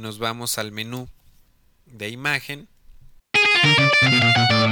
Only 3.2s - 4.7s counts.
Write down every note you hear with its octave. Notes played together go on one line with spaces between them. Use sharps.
G#4
G#4
F4
D3 A#4
C#3 D5
D5
C3
F5
B2
A#2 F5
A#2 F#5
A2 D5